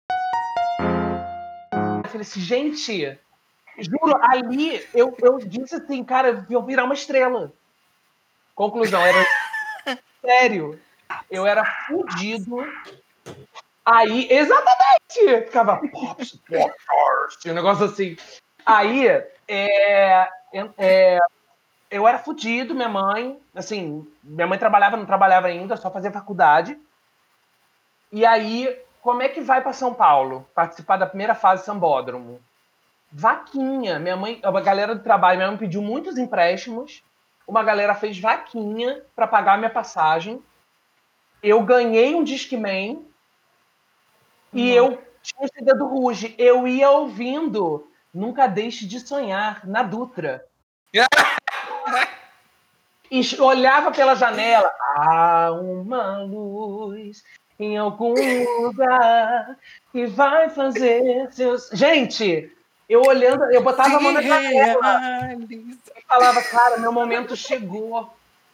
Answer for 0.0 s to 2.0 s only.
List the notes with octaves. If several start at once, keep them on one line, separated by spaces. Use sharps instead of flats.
F#5
A#5
F5
F2 F3 G#3
G#2 F3 G#3 F#5